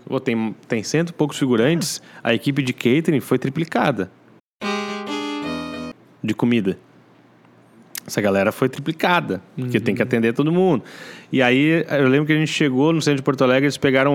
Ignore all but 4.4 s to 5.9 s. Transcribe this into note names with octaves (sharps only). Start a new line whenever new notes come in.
G#3 G4
D4 G#4
E2 D#5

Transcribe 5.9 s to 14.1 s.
de comida. Essa galera foi triplicada, porque tem que atender todo mundo. E aí, eu lembro que a gente chegou no centro de Porto Alegre, eles pegaram